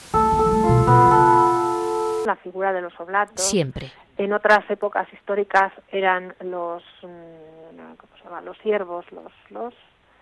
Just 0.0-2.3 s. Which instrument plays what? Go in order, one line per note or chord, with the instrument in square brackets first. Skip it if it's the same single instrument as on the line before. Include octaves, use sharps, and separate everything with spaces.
[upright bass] A3 [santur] A4
[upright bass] B3
[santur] A4
[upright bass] G#3
A3
[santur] F4
[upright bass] B2
[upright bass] B2 [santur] B3
[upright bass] C#3
[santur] A4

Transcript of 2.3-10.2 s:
la figura de los oblatos. Siempre. En otras épocas históricas eran los, ¿cómo se llama? Los siervos, los, los,